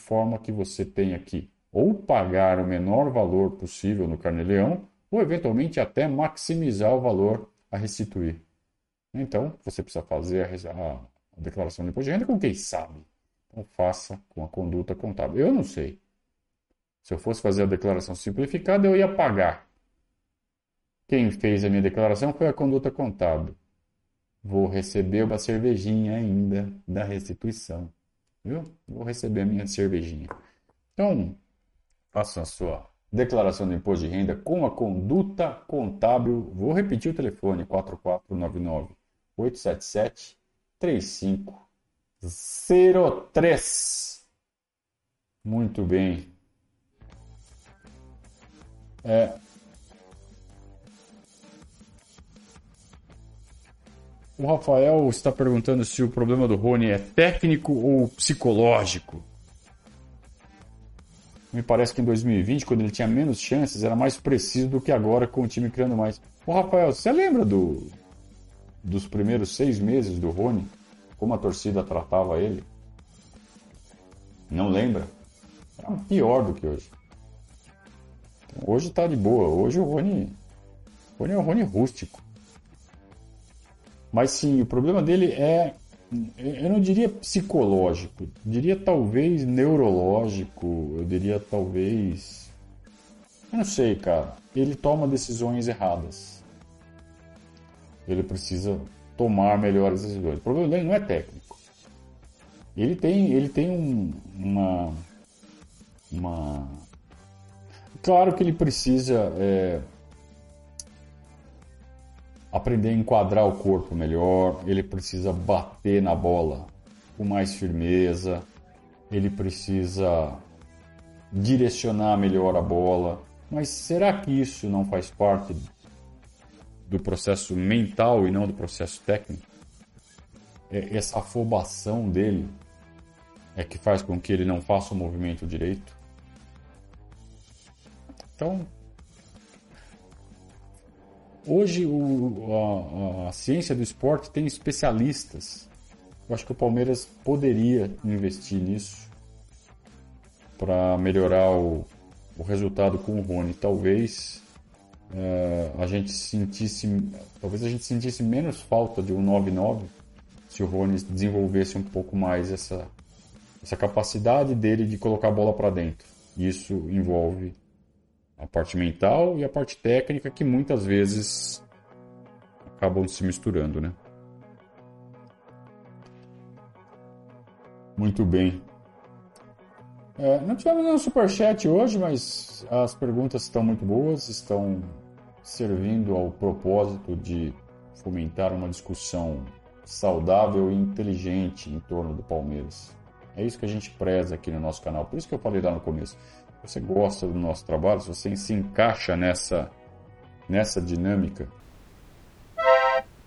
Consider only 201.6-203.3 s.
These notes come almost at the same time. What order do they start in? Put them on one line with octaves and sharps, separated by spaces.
E5 C5 A#5 G5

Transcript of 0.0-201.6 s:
forma que você tenha que ou pagar o menor valor possível no carnê-leão, ou eventualmente até maximizar o valor a restituir. Então, você precisa fazer a, a, a declaração de imposto de renda com quem sabe. Então faça com a conduta contábil. Eu não sei. Se eu fosse fazer a declaração simplificada, eu ia pagar. Quem fez a minha declaração foi a conduta contábil. Vou receber uma cervejinha ainda da restituição. Viu? Vou receber a minha cervejinha. Então, faça a sua declaração de imposto de renda com a conduta contábil. Vou repetir o telefone: 4499 877 3503. Muito bem. É, O Rafael está perguntando se o problema do Rony é técnico ou psicológico. Me parece que em 2020, quando ele tinha menos chances, era mais preciso do que agora com o time criando mais. O Rafael, você lembra do, dos primeiros seis meses do Rony? Como a torcida tratava ele? Não lembra? Era pior do que hoje. Hoje está de boa. Hoje o Rony, o Rony é o Rony rústico. Mas sim, o problema dele é, eu não diria psicológico, diria talvez neurológico, eu diria talvez. Eu não sei, cara. Ele toma decisões erradas. Ele precisa tomar melhores decisões. O problema dele não é técnico. Ele tem, ele tem um, uma, uma. Claro que ele precisa é, aprender a enquadrar o corpo melhor, ele precisa bater na bola com mais firmeza, ele precisa direcionar melhor a bola. Mas será que isso não faz parte do processo mental e não do processo técnico? É, essa afobação dele é que faz com que ele não faça o movimento direito? Então, Hoje o, a, a, ciência do esporte tem especialistas. Eu acho que o Palmeiras poderia investir nisso para melhorar o, o, resultado com o Rony. Talvez é, a gente sentisse, talvez a gente sentisse menos falta de um 9-9 se o Rony desenvolvesse um pouco mais essa, essa capacidade dele de colocar a bola para dentro. Isso envolve a parte mental e a parte técnica que muitas vezes acabam se misturando, né? Muito bem. É, não tivemos nenhum superchat hoje, mas as perguntas estão muito boas, estão servindo ao propósito de fomentar uma discussão saudável e inteligente em torno do Palmeiras. É isso que a gente preza aqui no nosso canal. Por isso que eu falei lá no começo você gosta do nosso trabalho, se você se encaixa nessa, nessa dinâmica